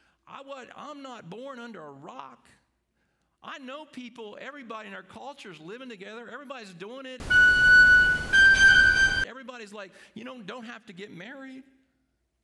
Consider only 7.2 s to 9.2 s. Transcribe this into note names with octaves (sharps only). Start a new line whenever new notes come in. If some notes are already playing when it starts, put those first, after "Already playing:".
F#6
G6
G6
F#6
G6
G6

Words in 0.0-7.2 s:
I what I'm not born under a rock. I know people, everybody in our culture is living together. Everybody's doing it.